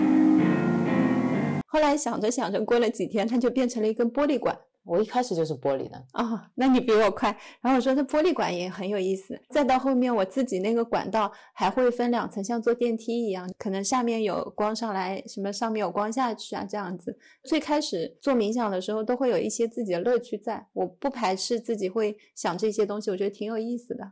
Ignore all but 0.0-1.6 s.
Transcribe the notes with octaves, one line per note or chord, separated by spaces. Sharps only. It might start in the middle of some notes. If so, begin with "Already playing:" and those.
Already playing: A#2 G3 C4 D#4
G2 D3 F3 A#3
E2 B2 G#3 C4 E4
G2 D3 G3 A#3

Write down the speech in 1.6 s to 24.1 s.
后来想着想着，过了几天，它就变成了一根玻璃管。我一开始就是玻璃的啊，那你比我快。然后我说这玻璃管也很有意思。再到后面，我自己那个管道还会分两层，像坐电梯一样，可能下面有光上来，什么上面有光下去啊，这样子。最开始做冥想的时候，都会有一些自己的乐趣在。我不排斥自己会想这些东西，我觉得挺有意思的。